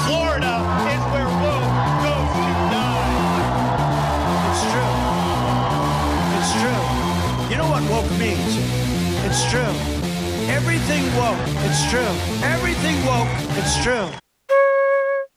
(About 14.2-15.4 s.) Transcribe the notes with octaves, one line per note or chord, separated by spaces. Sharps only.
C#5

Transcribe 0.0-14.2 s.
Florida is where woke goes to die. It's true. It's true. You know what woke means? It's true. Everything woke. It's true. Everything woke. It's true.